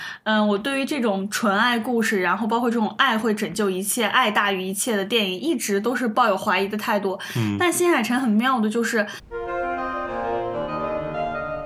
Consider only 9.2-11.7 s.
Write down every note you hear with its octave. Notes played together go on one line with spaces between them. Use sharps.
F4 A#4
F4 C5
C4
C4 D#5
F4 D5
A#2 C5
F4 A#4
D5
C4 C5
D#2 D5
D#2 D#5
D5
D3 D#5
D#2 D#5
D3 F5
D3
D#5
D#5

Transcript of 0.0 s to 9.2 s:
嗯，我对于这种纯爱故事，然后包括这种爱会拯救一切、爱大于一切的电影，一直都是抱有怀疑的态度。嗯，但新海诚很妙的就是，